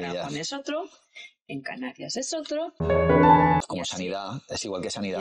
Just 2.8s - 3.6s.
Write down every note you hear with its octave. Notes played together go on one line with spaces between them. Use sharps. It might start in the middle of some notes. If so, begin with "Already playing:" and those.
Already playing: E2
C#5
D3 B4
A5
G#5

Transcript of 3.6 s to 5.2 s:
Como sanidad, es igual que sanidad.